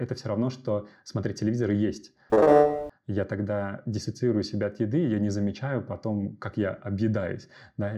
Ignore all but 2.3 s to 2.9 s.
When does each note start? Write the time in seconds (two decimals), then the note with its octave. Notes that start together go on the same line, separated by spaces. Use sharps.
2.32 A2
2.37 G#2
2.42 D#3
2.47 D3